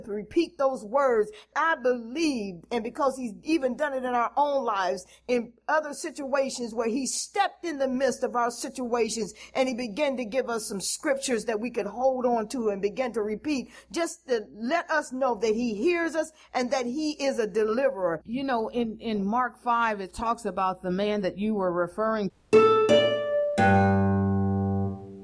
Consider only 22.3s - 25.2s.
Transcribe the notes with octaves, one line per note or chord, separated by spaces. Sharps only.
A4
D5
G2